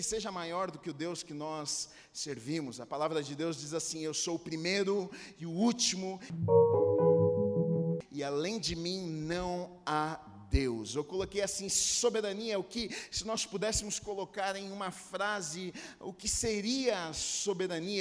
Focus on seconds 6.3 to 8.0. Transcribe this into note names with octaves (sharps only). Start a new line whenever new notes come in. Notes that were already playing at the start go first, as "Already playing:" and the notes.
Already playing: E3
G#2
A#4 C#5
G#2
G#4 B4
D#4
E3 G#4 B4
G#2
G#3
E3
E3